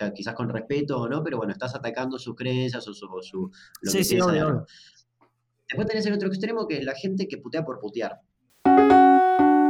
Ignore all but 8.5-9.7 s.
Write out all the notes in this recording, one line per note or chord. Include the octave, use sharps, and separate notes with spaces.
C#4 F#4
G#4
F#4
D4 F#4